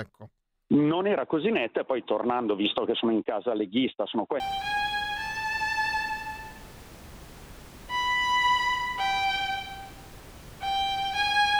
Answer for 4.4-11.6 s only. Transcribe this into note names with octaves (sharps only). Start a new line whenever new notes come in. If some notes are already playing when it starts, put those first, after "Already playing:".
Already playing: G5
G#5
A5
B5
G5
G5
G#5